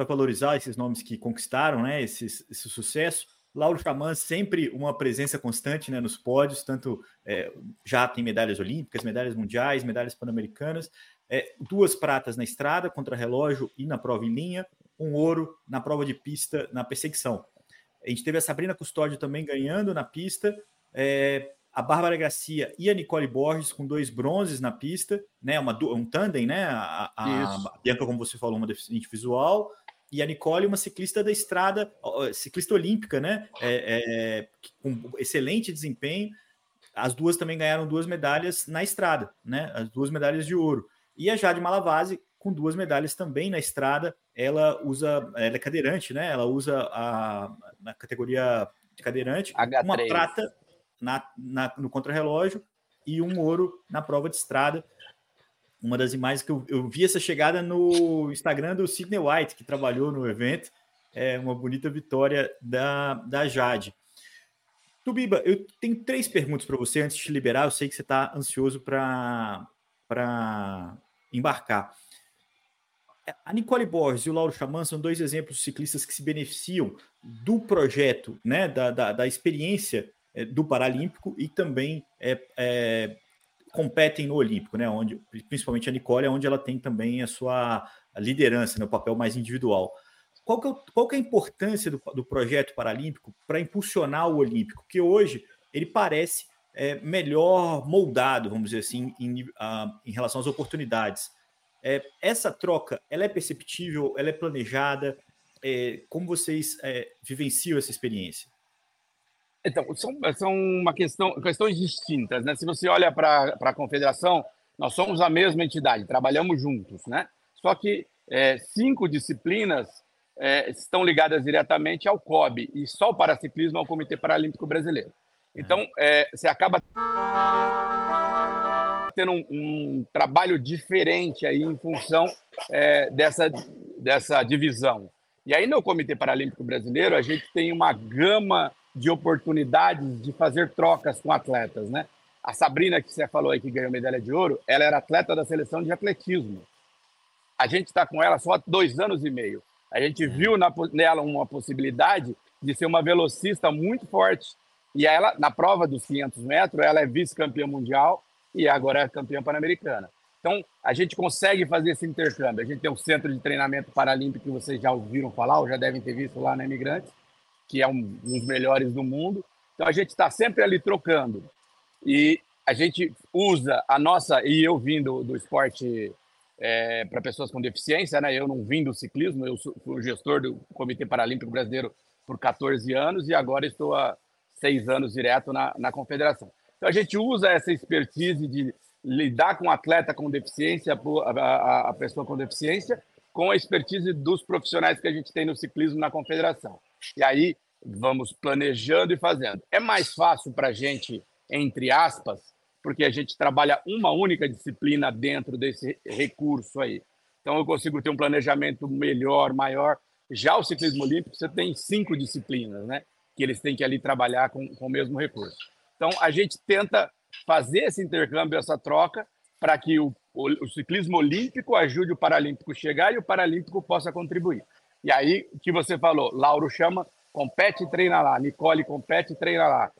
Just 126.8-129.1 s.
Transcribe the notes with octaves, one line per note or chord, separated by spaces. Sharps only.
A#3 A4
G3 A#4
A#3 A4
G3 A#4
A#3 A4
G3 A4
E4 G4
A#3
A4
G3
E4 D5
G3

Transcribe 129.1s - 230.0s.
tendo um, um, trabalho diferente aí em função é, dessa, dessa divisão. E aí, no Comitê Paralímpico Brasileiro, a gente tem uma gama de oportunidades de fazer trocas com atletas, né? A Sabrina, que você falou aí que ganhou medalha de ouro, ela era atleta da seleção de atletismo. A gente está com ela só há dois anos e meio. A gente viu na, nela uma possibilidade de ser uma velocista muito forte. E ela, na prova dos 500 metros, ela é vice-campeã mundial e agora é campeã pan-americana. Então, a gente consegue fazer esse intercâmbio. A gente tem um centro de treinamento paralímpico que vocês já ouviram falar, ou já devem ter visto lá na Imigrantes, que é um dos melhores do mundo. Então, a gente está sempre ali trocando. E a gente usa a nossa, e eu vim do, do esporte é, para pessoas com deficiência, né? eu não vim do ciclismo, eu sou, fui gestor do Comitê Paralímpico Brasileiro por 14 anos e agora estou há seis anos direto na, na confederação. Então a gente usa essa expertise de lidar com o atleta com deficiência, a, a pessoa com deficiência, com a expertise dos profissionais que a gente tem no ciclismo na confederação. E aí vamos planejando e fazendo. É mais fácil para a gente, entre aspas, porque a gente trabalha uma única disciplina dentro desse recurso aí. Então eu consigo ter um planejamento melhor, maior, já o ciclismo olímpico, você tem cinco disciplinas, né? Que eles têm que ali trabalhar com, com o mesmo recurso. Então, a gente tenta fazer esse intercâmbio, essa troca, para que o, o, o, ciclismo olímpico ajude o paralímpico a chegar e o paralímpico possa contribuir. E aí, o que você falou, Lauro chama, compete e treina lá, Nicole compete e treina lá,